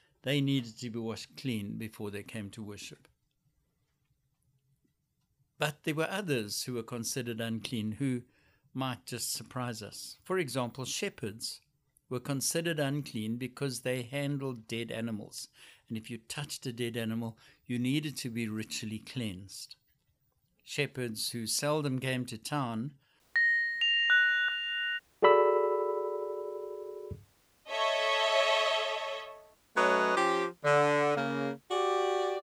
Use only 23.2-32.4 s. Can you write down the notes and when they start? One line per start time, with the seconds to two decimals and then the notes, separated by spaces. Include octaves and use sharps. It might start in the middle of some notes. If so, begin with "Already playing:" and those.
23.36 A#6
23.81 F7
24.10 F#6
24.48 F#6
25.22 F#4 G#4 A4 D5 B5 E6
27.70 A4 C#5 D#5 E5
29.76 F#3 A3 C#4 B4 D#5
30.16 F3 C#4 G4
30.64 D3
31.16 C#3 A#3
31.71 F#4 G4 D5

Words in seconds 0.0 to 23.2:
They needed to be washed clean before they came to worship. But there were others who were considered unclean who might just surprise us. For example, shepherds were considered unclean because they handled dead animals. And if you touched a dead animal, you needed to be ritually cleansed. Shepherds who seldom came to town